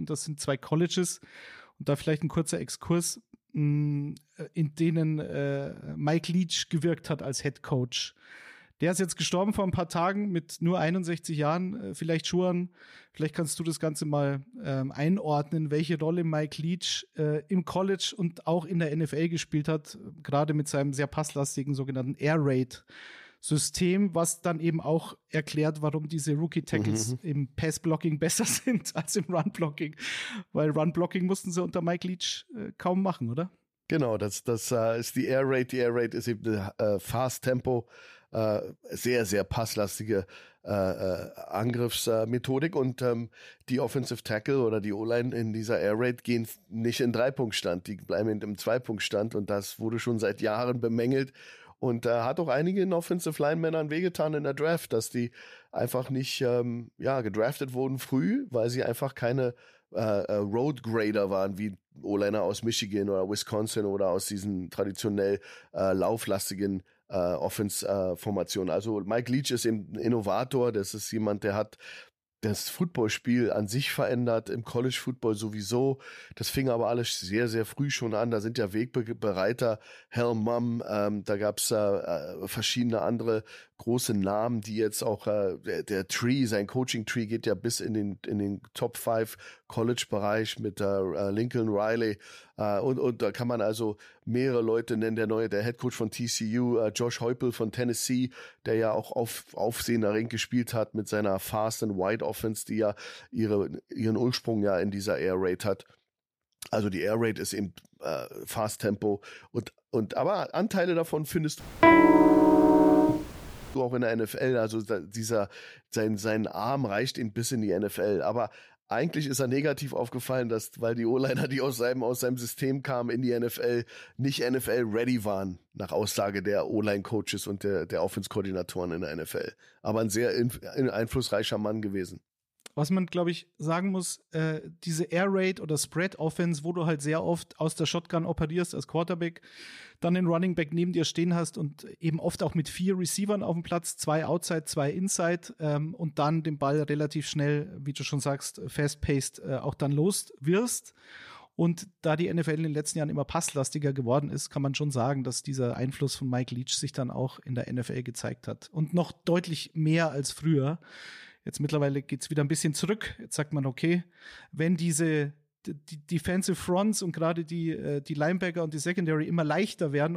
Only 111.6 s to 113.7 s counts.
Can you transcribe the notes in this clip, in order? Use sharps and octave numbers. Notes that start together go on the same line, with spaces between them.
D3 F#3 D#4 E4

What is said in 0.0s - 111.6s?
Und das sind zwei Colleges. Und da vielleicht ein kurzer Exkurs, mh, in denen äh, Mike Leach gewirkt hat als Head Coach. Der ist jetzt gestorben vor ein paar Tagen mit nur 61 Jahren. Äh, vielleicht Schuhan, vielleicht kannst du das Ganze mal ähm, einordnen, welche Rolle Mike Leach äh, im College und auch in der NFL gespielt hat, gerade mit seinem sehr passlastigen sogenannten Air Raid. System, was dann eben auch erklärt, warum diese Rookie-Tackles mhm. im Pass-Blocking besser sind als im Run-Blocking. Weil Run-Blocking mussten sie unter Mike Leach äh, kaum machen, oder? Genau, das, das äh, ist die Air Raid. Die Air Raid ist eben eine äh, Fast Tempo, äh, sehr, sehr passlastige äh, äh, Angriffsmethodik und ähm, die Offensive Tackle oder die O-Line in dieser Air Raid gehen nicht in Dreipunktstand, die bleiben in einem Zweipunktstand und das wurde schon seit Jahren bemängelt Und er äh, hat auch einigen Offensive Line-Männern wehgetan in der Draft, dass die einfach nicht ähm, ja, gedraftet wurden früh, weil sie einfach keine äh, äh, Road Grader waren, wie O-Liner aus Michigan oder Wisconsin oder aus diesen traditionell äh, lauflastigen äh, Offense-Formationen. Äh, also Mike Leach ist ein Innovator, das ist jemand, der hat das Footballspiel an sich verändert, im College Football sowieso. Das fing aber alles sehr, sehr früh schon an. Da sind ja Wegbereiter, Hell Mum, ähm, da gab's äh, äh, verschiedene andere große Namen, die jetzt auch äh, der, der Tree, sein Coaching-Tree geht ja bis in den in den Top 5 College-Bereich mit äh, Lincoln Riley äh, und und da kann man also mehrere Leute nennen. Der neue, der Head Coach von TCU, äh, Josh Heupel von Tennessee, der ja auch auf aufsehender Ring gespielt hat mit seiner Fast and Wide Offense, die ja ihre ihren Ursprung ja in dieser Air Raid hat. Also die Air Raid ist eben äh, Fast Tempo und und aber Anteile davon findest